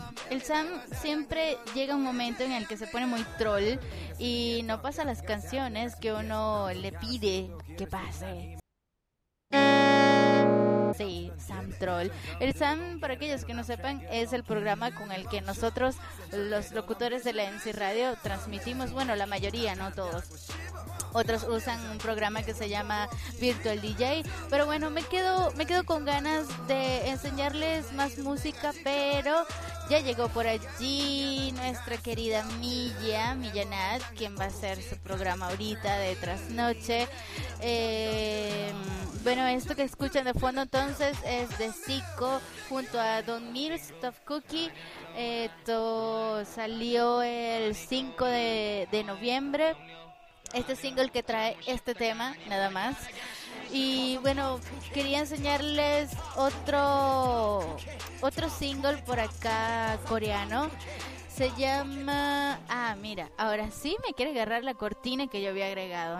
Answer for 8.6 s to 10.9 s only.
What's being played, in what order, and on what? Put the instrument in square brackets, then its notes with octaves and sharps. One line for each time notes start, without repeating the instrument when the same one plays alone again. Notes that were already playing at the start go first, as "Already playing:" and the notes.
[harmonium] A#2 G#3 [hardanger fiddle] C#4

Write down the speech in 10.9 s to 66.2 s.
Sí, Sam Troll. El Sam, para aquellos que no sepan, es el programa con el que nosotros, los locutores de la NC Radio, transmitimos, bueno, la mayoría, no todos. Otros usan un programa que se llama Virtual DJ, pero bueno, me quedo me quedo con ganas de enseñarles más música, pero ya llegó por allí nuestra querida Milla, Millanat, quien va a hacer su programa ahorita de trasnoche. Eh, bueno, esto que escuchan de fondo entonces es de Zico junto a Don Mills, Tough Cookie. Esto salió el 5 de, de noviembre. Este single que trae este tema, nada más. Y bueno, quería enseñarles otro otro single por acá coreano. Se llama Ah, mira, ahora sí me quiere agarrar la cortina que yo había agregado,